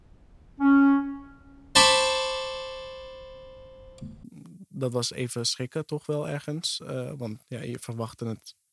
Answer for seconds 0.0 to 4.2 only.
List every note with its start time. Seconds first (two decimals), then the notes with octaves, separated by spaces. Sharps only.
0.60 C#4
1.75 C5 A5 B5 C#6 D6